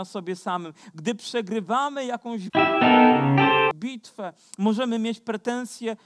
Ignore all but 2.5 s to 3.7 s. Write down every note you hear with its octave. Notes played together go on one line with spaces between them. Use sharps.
E4 G4 E5
B3 D#4 G4 A4 A#4
C#3
G4 A4 C5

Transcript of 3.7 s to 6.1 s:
bitwę, możemy mieć pretensje